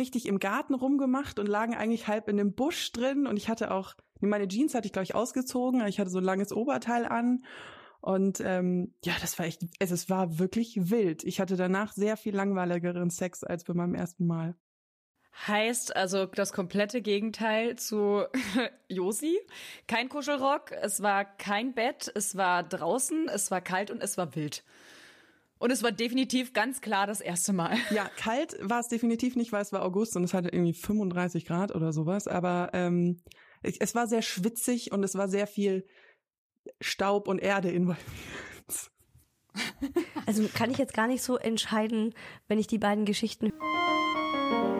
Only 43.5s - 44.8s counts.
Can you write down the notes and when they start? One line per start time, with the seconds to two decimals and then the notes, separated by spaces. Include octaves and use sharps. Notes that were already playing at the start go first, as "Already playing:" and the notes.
Already playing: D#4
43.61 D#4 C6
43.74 F4
43.87 D#4
44.15 D#4 C#6
44.34 C#4
44.51 A#3
44.62 G3